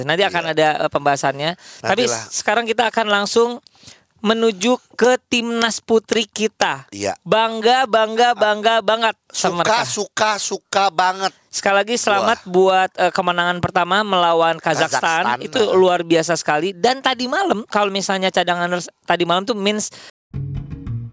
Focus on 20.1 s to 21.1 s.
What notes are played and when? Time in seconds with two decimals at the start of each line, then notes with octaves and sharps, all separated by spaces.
20.34 G2 C#3
20.54 E3 C#4
20.70 D#3 C#4
20.86 A#2